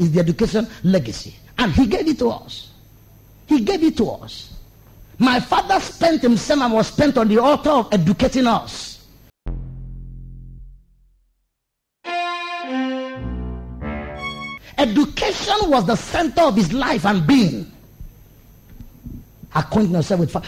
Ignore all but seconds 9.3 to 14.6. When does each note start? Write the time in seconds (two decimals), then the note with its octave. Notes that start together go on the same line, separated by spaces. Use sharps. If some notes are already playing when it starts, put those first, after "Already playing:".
9.46 F1
12.06 F4
12.67 C4
13.19 B1
13.82 D2
14.18 C#6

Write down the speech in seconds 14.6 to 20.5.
Education was the center of his life and being. Acquainting yourself with father.